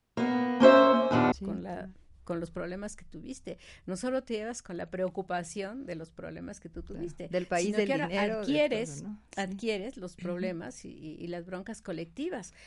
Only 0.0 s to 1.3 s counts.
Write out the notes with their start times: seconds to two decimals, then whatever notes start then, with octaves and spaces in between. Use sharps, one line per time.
0.17 A#3 B3
0.60 A#3 C#4 C5 E5
1.11 D#2 A#2 B3 D4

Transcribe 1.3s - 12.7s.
con la con los problemas que tuviste. No solo te llevas con la preocupación de los problemas que tú tuviste. Del país, del dinero. Adquieres, adquieres los problemas y, las broncas colectivas.